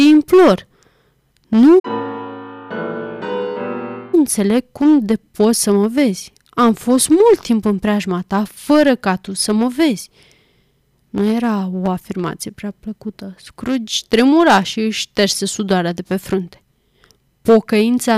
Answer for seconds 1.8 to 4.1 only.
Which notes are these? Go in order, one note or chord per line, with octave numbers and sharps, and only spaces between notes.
A2 C#4 F#4 A#4 B5
A#1 E3 A3 F#6
G2 G#3 B4 A#5 F#6
A#2 G3 B3